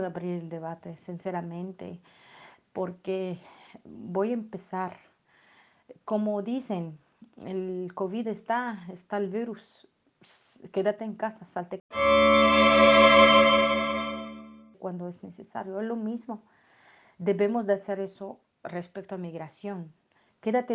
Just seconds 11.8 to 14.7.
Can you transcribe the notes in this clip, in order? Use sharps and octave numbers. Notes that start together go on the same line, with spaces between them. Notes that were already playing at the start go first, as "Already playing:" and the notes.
D2 C#5 E5 C6 D6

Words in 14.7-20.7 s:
cuando es necesario. Es lo mismo. Debemos de hacer eso respecto a migración. Quédate